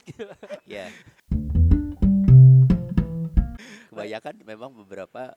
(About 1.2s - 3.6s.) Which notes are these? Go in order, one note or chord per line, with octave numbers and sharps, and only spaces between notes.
D2
E2
D4
G3
C3
F3
E3
A#3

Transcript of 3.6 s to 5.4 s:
kebanyakan memang beberapa